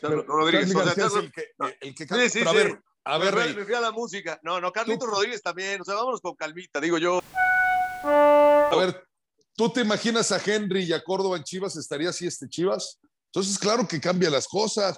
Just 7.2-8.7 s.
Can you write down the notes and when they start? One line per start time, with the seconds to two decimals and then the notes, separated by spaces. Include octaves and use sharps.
7.37 F#5
8.05 D4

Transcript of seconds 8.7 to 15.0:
A ver, ¿tú te imaginas a Henry y a Córdoba en Chivas? ¿Estaría así este Chivas? Entonces, claro que cambia las cosas.